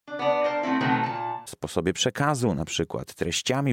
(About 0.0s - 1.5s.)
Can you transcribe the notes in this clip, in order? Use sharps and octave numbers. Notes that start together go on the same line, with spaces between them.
D4
B3 D4
A#4 C5 A5
A3 B3 C4 E4
B2 D#3 F#3 A3 B3 C4
A#2 A5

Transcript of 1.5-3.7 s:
sposobie przekazu, na przykład treściami